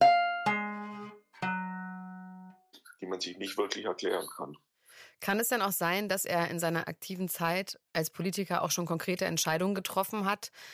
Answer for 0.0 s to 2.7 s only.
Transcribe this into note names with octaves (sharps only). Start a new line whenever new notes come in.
F5
G#3
F#3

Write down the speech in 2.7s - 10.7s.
die man sich nicht wirklich erklären kann. Kann es denn auch sein, dass er in seiner aktiven Zeit als Politiker auch schon konkrete Entscheidungen getroffen hat,